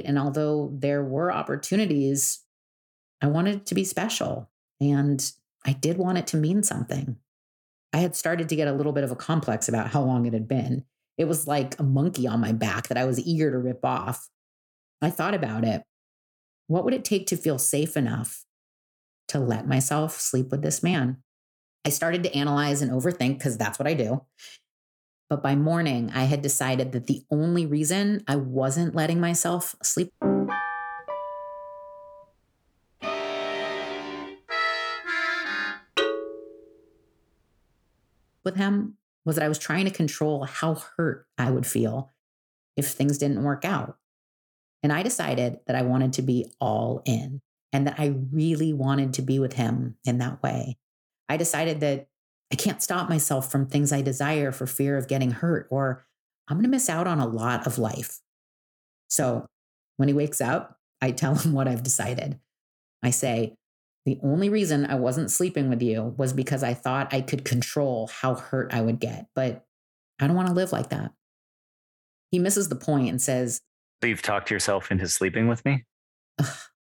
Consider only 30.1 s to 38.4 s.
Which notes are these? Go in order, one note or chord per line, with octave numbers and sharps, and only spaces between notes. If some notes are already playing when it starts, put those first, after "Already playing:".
C#3 G3 C4 D4 D#4
B4 G#5 D6 G6 A6
D5 B5
D4 F#4 G4 A#4 D#5 E5
F4 G#4 A#4 E5
E4 F4
G3 G#3 C#4 D#4 F4 G#5
E4 F#4 G#4 A4 C#5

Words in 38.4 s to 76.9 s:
with him was that I was trying to control how hurt I would feel if things didn't work out. And I decided that I wanted to be all in and that I really wanted to be with him in that way. I decided that I can't stop myself from things I desire for fear of getting hurt, or I'm going to miss out on a lot of life. So when he wakes up, I tell him what I've decided. I say, the only reason I wasn't sleeping with you was because I thought I could control how hurt I would get, but I don't want to live like that. He misses the point and says, So you've talked yourself into sleeping with me?